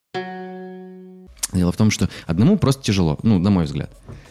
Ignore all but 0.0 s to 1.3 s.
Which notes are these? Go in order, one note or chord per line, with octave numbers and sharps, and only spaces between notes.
F#3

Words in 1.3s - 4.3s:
Дело в том, что одному просто тяжело, ну, на мой взгляд.